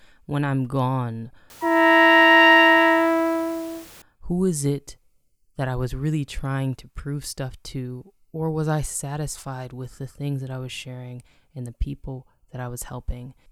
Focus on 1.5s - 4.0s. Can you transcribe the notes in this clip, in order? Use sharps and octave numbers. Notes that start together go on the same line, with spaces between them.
E4 A#5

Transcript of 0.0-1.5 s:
when I'm gone,